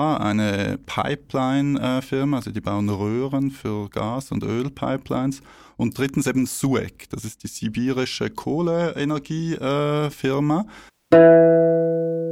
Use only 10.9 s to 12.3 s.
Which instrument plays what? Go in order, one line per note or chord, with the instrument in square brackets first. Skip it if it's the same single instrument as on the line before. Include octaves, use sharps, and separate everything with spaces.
[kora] E3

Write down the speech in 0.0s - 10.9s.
eine Pipeline-Firma, also die bauen Röhren für Gas- und Ölpipelines. Und drittens eben SUEC, das ist die sibirische Kohleenergiefirma